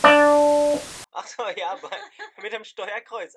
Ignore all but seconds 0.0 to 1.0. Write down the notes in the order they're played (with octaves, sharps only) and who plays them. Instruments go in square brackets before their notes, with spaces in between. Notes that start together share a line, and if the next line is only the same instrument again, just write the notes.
[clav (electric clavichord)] D4 D5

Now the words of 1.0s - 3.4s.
Ach so, ja, bei, mit dem Steuerkreuz.